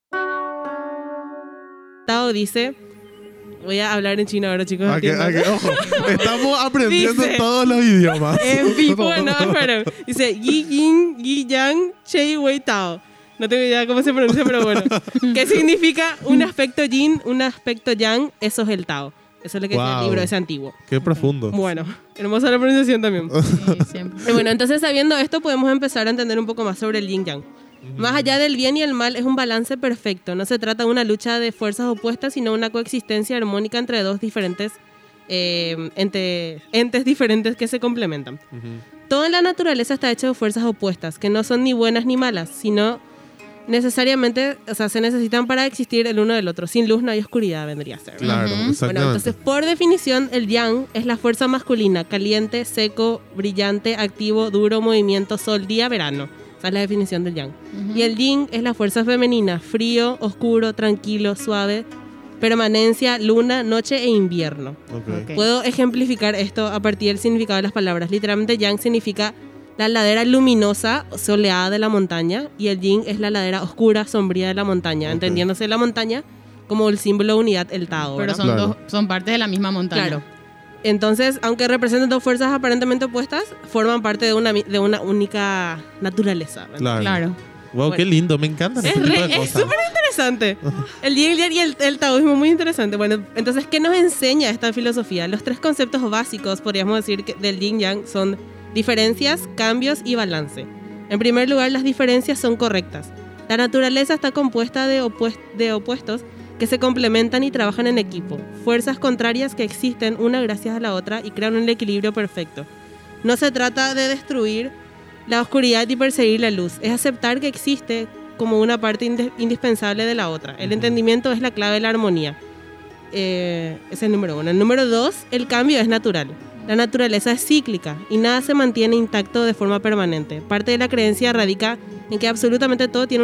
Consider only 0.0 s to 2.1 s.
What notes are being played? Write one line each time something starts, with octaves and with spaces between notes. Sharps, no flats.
D4 F#4
C#4